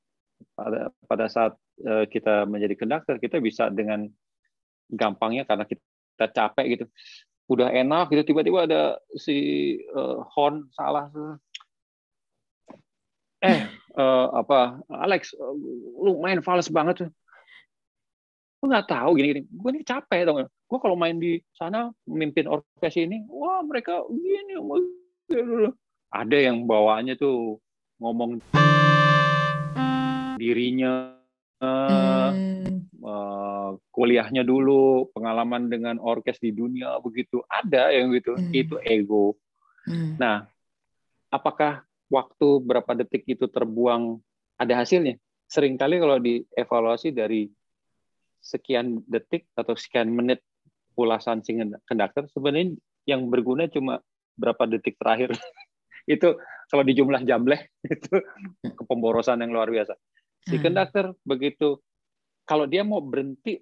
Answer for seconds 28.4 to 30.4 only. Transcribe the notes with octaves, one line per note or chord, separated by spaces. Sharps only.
D3 E3 C5 D5
C4